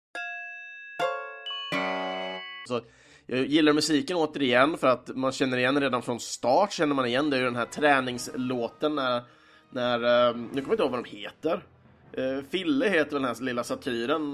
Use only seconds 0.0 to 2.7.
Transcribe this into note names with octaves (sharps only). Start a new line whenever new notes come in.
F5 G#6 E7
A4 C5 C#5 F5
C#6 F#7
F#2 C#4 D5 B6 C#7